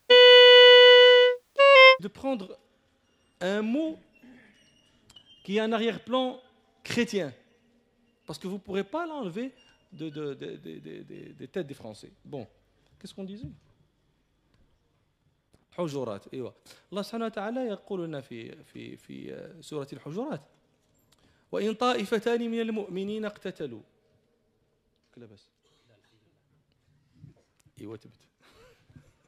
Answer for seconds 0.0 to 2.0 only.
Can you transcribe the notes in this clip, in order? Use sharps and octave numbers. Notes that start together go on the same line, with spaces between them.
B4
C#5
C5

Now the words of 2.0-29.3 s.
de prendre un mot qui a un arrière-plan chrétien. Parce que vous ne pourrez pas l'enlever de, de, de, des têtes des Français. Bon, qu'est-ce qu'on disait? حجرات. أيوه. الله سبحانه وتعالى يقول لنا في في في سورة الحجرات وإن طائفتان من المؤمنين اقتتلوا. كلا بس. أيوه تبت.